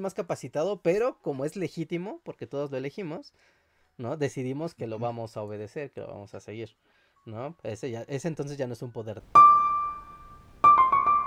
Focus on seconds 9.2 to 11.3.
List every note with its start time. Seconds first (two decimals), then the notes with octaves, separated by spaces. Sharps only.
9.35 D6
10.64 D6
10.78 C6
10.92 C#6
11.06 D6